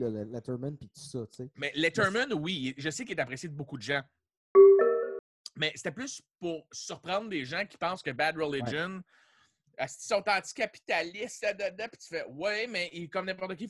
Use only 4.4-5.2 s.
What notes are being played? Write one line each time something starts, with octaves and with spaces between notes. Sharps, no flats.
G4
A#4 D#5
C5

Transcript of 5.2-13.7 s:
Mais c'était plus pour surprendre des gens qui pensent que Bad Religion, ils sont anticapitalistes, là, dedans, puis tu fais, ouais, mais ils- comme n'importe qui, il